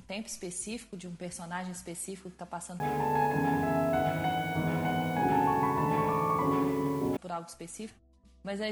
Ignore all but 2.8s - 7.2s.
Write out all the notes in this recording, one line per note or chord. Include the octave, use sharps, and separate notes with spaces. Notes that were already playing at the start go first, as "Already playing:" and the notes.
Already playing: D2 D3 G#3 B3 G#5
A5
G#5
A5
F#2 C#3 E3 G#3 B3 G#5
E5
G#1 G#2 E3 F#5
F#5
G#1 G#2 E3 G#3 B3
F#5
E1 D2 C#3 F#3 G#5
A5
C#6
B5
G#2 E3 A3 D4 A5
C#6
D6
C#6
D2 C#3 F#3 C#4 B5
B2 F#3 C#4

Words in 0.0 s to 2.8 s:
tempo específico, de um personagem específico que tá passando